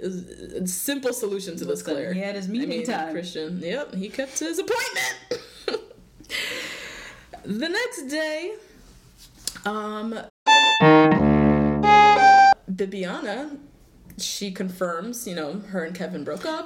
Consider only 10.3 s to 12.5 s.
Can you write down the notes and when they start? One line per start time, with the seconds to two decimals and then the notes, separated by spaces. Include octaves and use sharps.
10.47 A5
10.80 D#3
11.15 D2
11.84 G#4
12.19 G5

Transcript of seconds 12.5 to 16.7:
Bibiana, she confirms. You know, her and Kevin broke up.